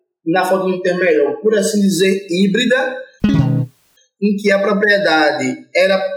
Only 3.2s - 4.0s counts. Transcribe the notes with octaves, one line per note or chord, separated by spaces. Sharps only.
B2 D#3 G#3 C#4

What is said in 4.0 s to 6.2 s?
em que a propriedade era